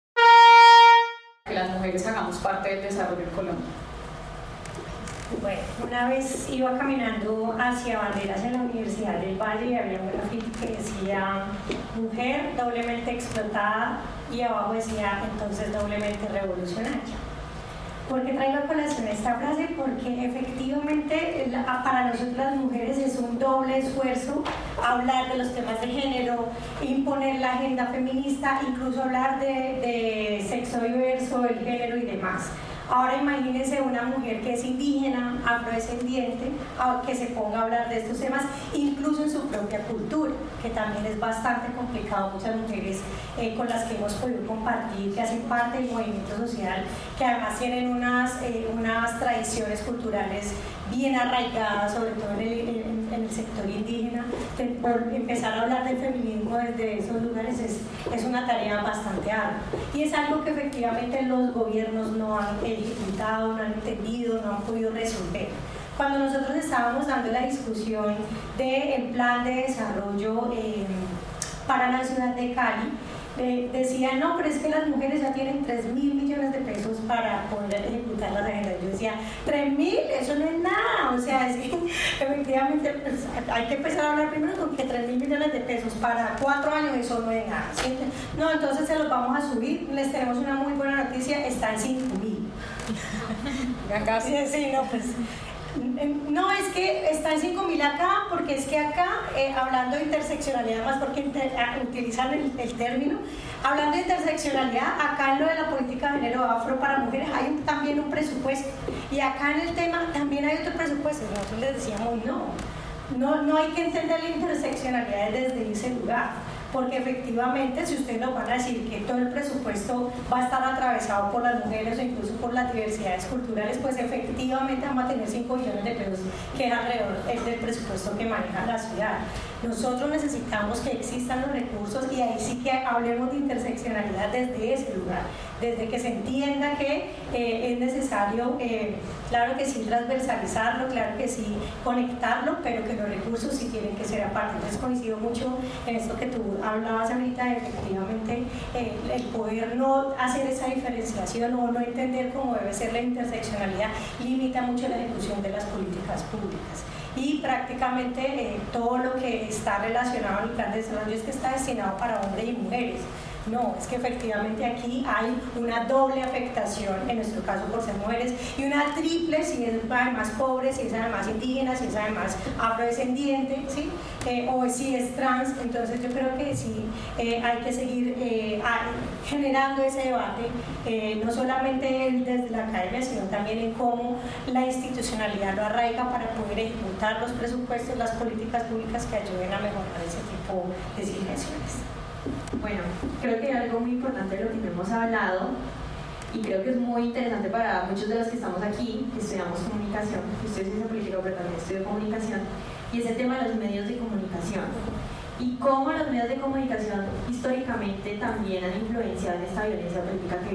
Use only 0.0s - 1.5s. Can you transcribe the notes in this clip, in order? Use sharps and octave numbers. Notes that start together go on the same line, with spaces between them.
A#4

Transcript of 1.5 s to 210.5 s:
que las mujeres hagamos parte del desarrollo en Colombia. Bueno, una vez iba caminando hacia banderas en la Universidad del Valle y había un grafiti que decía mujer doblemente explotada y abajo decía entonces doblemente revolucionaria. ¿Por qué traigo a colación esta frase? Porque efectivamente para nosotros las mujeres es un doble esfuerzo hablar de los temas de género, imponer la agenda feminista, incluso hablar de sexo diverso, el género y demás. Ahora imagínense una mujer que es indígena, afrodescendiente, que se ponga a hablar de estos temas, incluso en su propia cultura, que también es bastante complicado. Muchas mujeres eh, con las que hemos podido compartir, que hacen parte del movimiento social, que además tienen unas, eh, unas tradiciones culturales bien arraigada, sobre todo en el, sector indígena, por empezar a hablar del feminismo desde esos lugares es, es una tarea bastante ardua. Y es algo que efectivamente los gobiernos no han ejecutado, no han entendido, no han podido resolver. Cuando nosotros estábamos dando la discusión del plan de desarrollo eh, para la ciudad de Cali, decía, no, pero es que las mujeres ya tienen 3 mil millones de pesos para poder ejecutar las agendas. Yo decía, 3 mil, eso no es nada. O sea, efectivamente pues, hay que empezar a hablar primero con que 3 mil millones de pesos para cuatro años, eso no es nada. No, entonces se los vamos a subir. Les tenemos una muy buena noticia, está en 5 mil. Sí, sí, no, pues no, es que está en 5000 acá, porque es que acá, eh, hablando de interseccionalidad, más porque ah, utilizan el, término, hablando de interseccionalidad, acá en lo de la política de género afro para mujeres hay también un presupuesto. Y acá en el tema también hay otro presupuesto. Nosotros les decíamos, no, no, no hay que entender la interseccionalidad desde ese lugar porque efectivamente si ustedes nos van a decir que todo el presupuesto va a estar atravesado por las mujeres o incluso por las diversidades culturales, pues efectivamente vamos a tener 5 millones de pesos, que es alrededor del presupuesto que maneja la ciudad. Nosotros necesitamos que existan los recursos y ahí sí que hablemos de interseccionalidad desde ese lugar, desde que se entienda que eh, es necesario, eh, claro que sí, transversalizarlo, claro que sí, conectarlo, pero que los recursos sí tienen que ser aparte. Entonces coincido mucho en esto que tú hablabas ahorita, efectivamente, eh, el poder no hacer esa diferenciación o no entender cómo debe ser la interseccionalidad limita mucho la ejecución de las políticas públicas y prácticamente eh, todo lo que está relacionado al plan de desarrollo es que está destinado para hombres y mujeres. No, es que efectivamente aquí hay una doble afectación, en nuestro caso por ser mujeres, y una triple si es además pobre, si es además indígena, si es además afrodescendiente, ¿sí? Eh, o si es trans. Entonces yo creo que sí eh, hay que seguir eh, generando ese debate, no solamente desde la academia, sino también en cómo la institucionalidad lo arraiga para poder ejecutar los presupuestos, las políticas públicas que ayuden a mejorar ese tipo de situaciones. Bueno, creo que algo muy importante de lo que hemos hablado y creo que es muy interesante para muchos de los que estamos aquí, que estudiamos comunicación, yo estudio ciencia política, pero también estudio comunicación, y es el tema de los medios de comunicación. Y cómo los medios de comunicación históricamente también han influenciado en esta violencia política que